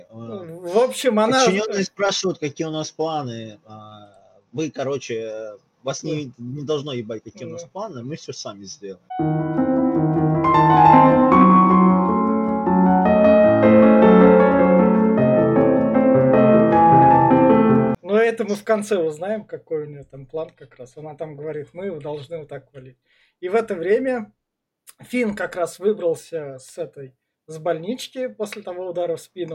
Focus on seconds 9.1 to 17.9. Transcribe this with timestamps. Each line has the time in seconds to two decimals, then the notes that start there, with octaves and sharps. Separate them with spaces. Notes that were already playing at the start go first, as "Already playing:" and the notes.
Already playing: F#5
9.19 D#3
9.39 E4
9.58 C4
9.77 E4
9.96 D#3
10.16 D#3
10.35 E4
10.44 C6
10.54 D#3 A5
10.70 F#5
10.74 D#3 G#5
10.85 A5
10.92 C4 C6
11.12 C4
11.32 F#3 C#6
11.50 E4
11.70 F#3 C6
11.89 C#4
12.08 A3
12.27 C#4
12.48 C#4
12.66 F#3 A5
12.86 C#4 F#5
13.05 A3 D#5
13.24 C#4 D#5
13.44 A2
13.63 A3 C5
13.82 C#4
14.02 F#3 A4
14.21 C#4 C5
14.40 C#4 C#5
14.51 C#5
14.59 F#3 C5
14.79 A3 A4
14.99 A3
15.17 C3 D#5
15.37 E3 A4
15.56 C4 C#5
15.76 A3
15.94 C4 C5
16.14 C3
16.33 A3 D#5
16.52 E3
16.72 E3 G#5
16.91 C3
17.02 G#5
17.10 E3 A5
17.31 C4
17.50 A3
17.69 C3